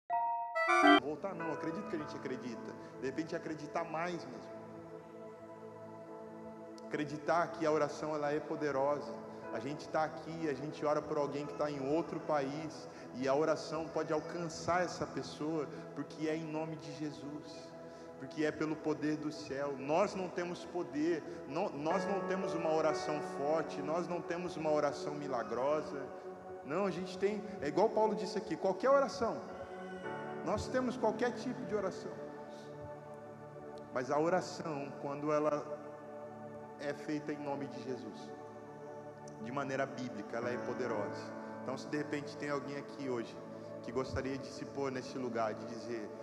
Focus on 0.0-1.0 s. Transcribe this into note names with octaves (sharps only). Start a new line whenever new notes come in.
F5 A#5
E5
F4 F#5 D6
D4 G4 E5 F5 G7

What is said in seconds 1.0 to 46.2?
Voltar não, acredito que a gente acredita. De repente acreditar mais mesmo acreditar que a oração ela é poderosa. A gente está aqui, a gente ora por alguém que está em outro país e a oração pode alcançar essa pessoa porque é em nome de Jesus, porque é pelo poder do céu. Nós não temos poder, não, nós não temos uma oração forte, nós não temos uma oração milagrosa. Não, a gente tem, é igual Paulo disse aqui, qualquer oração. Nós temos qualquer tipo de oração. Mas a oração, quando ela é feita em nome de Jesus, de maneira bíblica, ela é poderosa. Então, se de repente tem alguém aqui hoje que gostaria de se pôr nesse lugar, de dizer: